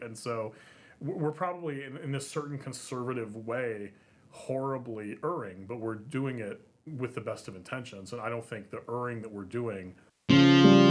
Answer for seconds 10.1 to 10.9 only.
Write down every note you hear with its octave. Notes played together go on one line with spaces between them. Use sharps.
C#3 F3
G3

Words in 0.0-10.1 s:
And so we're probably in, in this certain conservative way horribly erring, but we're doing it with the best of intentions. And I don't think the erring that we're doing